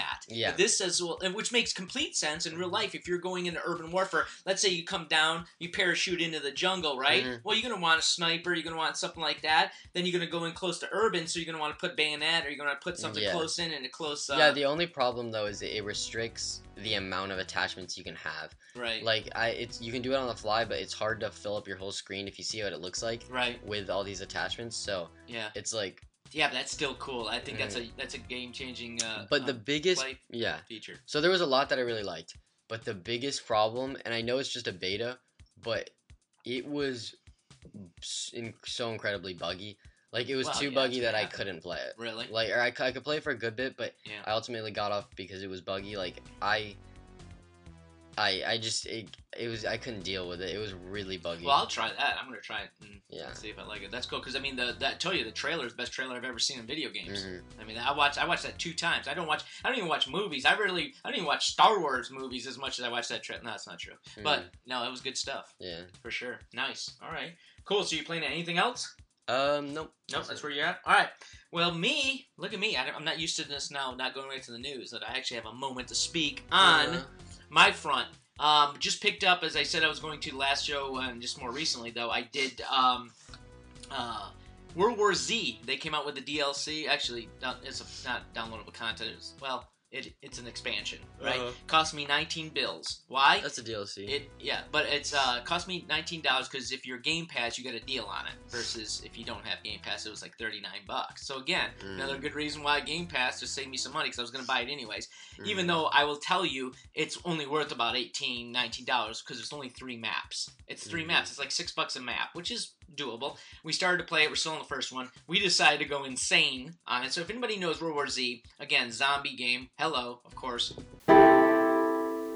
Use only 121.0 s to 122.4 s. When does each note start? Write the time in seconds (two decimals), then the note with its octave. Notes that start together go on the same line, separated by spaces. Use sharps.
121.08 C4 E4 G4 A4